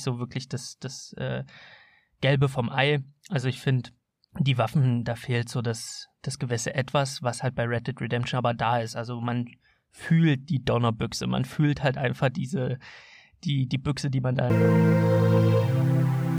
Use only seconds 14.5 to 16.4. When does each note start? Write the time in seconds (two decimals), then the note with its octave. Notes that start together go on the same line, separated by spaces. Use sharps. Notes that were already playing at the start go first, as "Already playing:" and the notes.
Already playing: A2 E3 A#4 C5
14.92 A2 E3
15.54 C3 E3